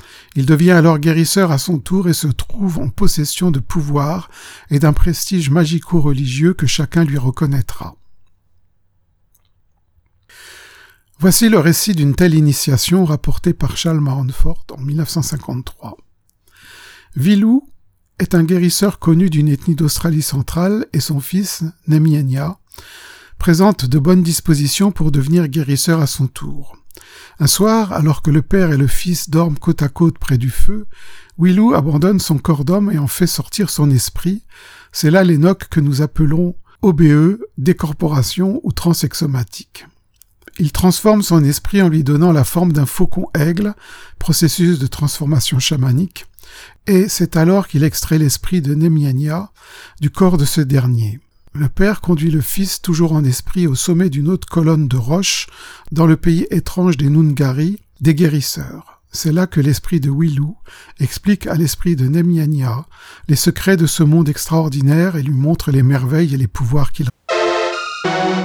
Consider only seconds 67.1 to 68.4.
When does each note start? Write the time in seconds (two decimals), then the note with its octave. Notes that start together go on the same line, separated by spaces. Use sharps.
67.29 F4 A4 C5 D#5 E5
67.72 D#6 F6
68.04 E3 F#3 F#4 F#5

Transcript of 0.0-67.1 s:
Il devient alors guérisseur à son tour et se trouve en possession de pouvoir et d'un prestige magico-religieux que chacun lui reconnaîtra. Voici le récit d'une telle initiation rapportée par Charles Maronfort en 1953. Vilou est un guérisseur connu d'une ethnie d'Australie centrale et son fils, Nemienia, présente de bonnes dispositions pour devenir guérisseur à son tour. Un soir, alors que le père et le fils dorment côte à côte près du feu, Willou abandonne son corps d'homme et en fait sortir son esprit. C'est là l'énoque que nous appelons OBE, décorporation ou transexomatique. Il transforme son esprit en lui donnant la forme d'un faucon aigle, processus de transformation chamanique, et c'est alors qu'il extrait l'esprit de Nemiania du corps de ce dernier. Le père conduit le fils toujours en esprit au sommet d'une haute colonne de roche dans le pays étrange des Nungari, des guérisseurs. C'est là que l'esprit de Wilou explique à l'esprit de Nemiania les secrets de ce monde extraordinaire et lui montre les merveilles et les pouvoirs qu'il